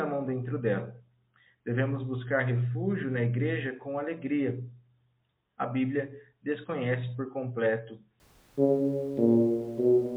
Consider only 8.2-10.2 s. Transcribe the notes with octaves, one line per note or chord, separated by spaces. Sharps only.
C#3
A#2
B2